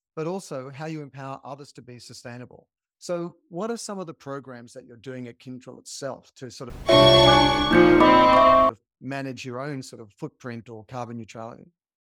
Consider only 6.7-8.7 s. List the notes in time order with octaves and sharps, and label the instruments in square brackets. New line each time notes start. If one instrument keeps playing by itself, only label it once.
[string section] C2 D4 C#6 [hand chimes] F4 C#5 E5
[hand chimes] G#5 D6 F#6
[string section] A#2 F3 [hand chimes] D#4 G6 C#7
[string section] C4 [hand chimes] D#5 B5 D6
[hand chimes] E5 C#6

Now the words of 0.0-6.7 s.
but also how you empower others to be sustainable. So, what are some of the programs that you're doing at Kyndryl itself to sort